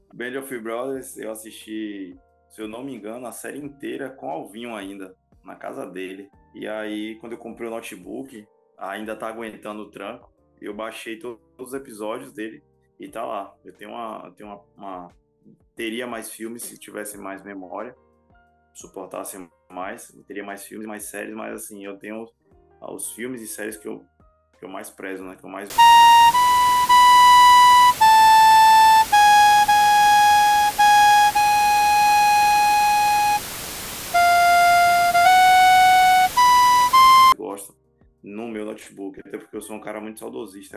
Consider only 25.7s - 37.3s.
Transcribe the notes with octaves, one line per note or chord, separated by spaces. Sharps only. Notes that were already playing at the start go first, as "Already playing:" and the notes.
A#5
B5
B5
A5
G#5
G#5
G#5
G#5
F5
F5
F#5
B5
C6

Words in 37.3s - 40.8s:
gosto no meu notebook, até porque eu sou um cara muito saudosista